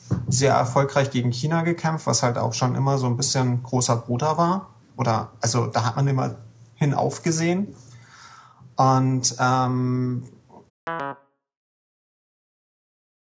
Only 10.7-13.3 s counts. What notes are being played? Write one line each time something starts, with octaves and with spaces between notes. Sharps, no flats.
E3
C#3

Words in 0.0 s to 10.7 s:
sehr erfolgreich gegen China gekämpft, was halt auch schon immer so ein bisschen großer Bruder war. Oder, also da hat man immer hinaufgesehen. Und ähm,